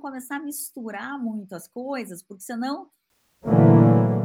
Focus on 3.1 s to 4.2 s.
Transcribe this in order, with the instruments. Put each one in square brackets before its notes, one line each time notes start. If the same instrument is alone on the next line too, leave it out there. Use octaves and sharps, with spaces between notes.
[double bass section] A#2 D3 E3 F#3 A3 A#3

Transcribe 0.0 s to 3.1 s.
começar a misturar muito as coisas, porque senão